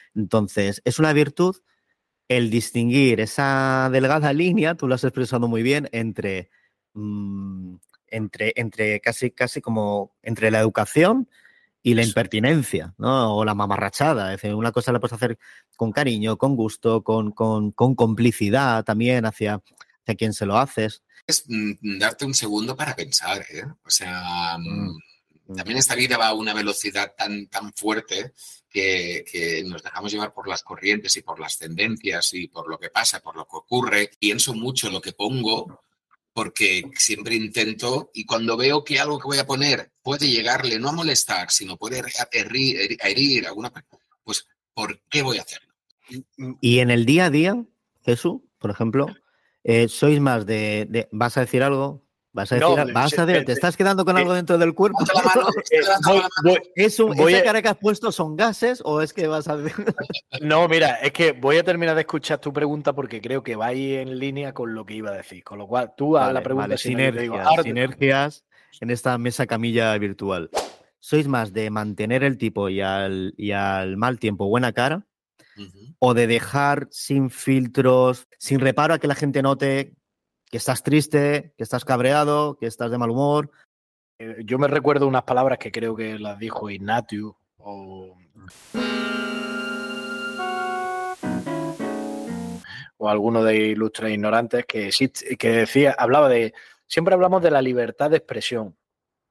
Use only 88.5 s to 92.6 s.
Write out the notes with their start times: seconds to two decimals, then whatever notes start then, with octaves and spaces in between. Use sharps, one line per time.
88.74 C3 G#3 A3 B3 F6
90.39 F#4
91.23 F#2 A#2 D3 B3 D#4 F#4
91.46 D#3 C#4 E4 F4
91.80 A3 C#4 D#4 F4 F#4 G#4
92.27 F2 A#3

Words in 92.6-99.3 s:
o alguno de Ilustres Ignorantes que, que decía, hablaba de, siempre hablamos de la libertad de expresión,